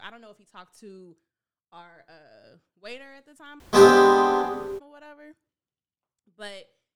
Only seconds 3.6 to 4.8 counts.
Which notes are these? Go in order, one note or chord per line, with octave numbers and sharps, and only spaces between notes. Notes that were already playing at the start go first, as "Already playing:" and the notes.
G#3 B3 C4 D4 G4